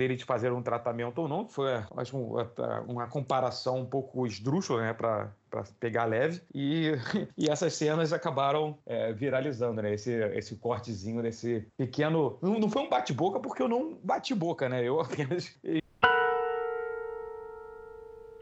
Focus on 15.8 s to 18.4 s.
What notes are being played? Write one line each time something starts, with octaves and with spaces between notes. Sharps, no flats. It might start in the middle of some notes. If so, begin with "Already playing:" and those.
A4 A#4 F#5 B5 F#6